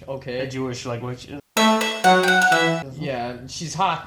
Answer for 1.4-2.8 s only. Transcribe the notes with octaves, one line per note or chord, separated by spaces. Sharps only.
A3 E5
E5
F#3 F#5
G5
F#5
F#5
E3 E5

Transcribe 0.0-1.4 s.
Okay. A Jewish like witch.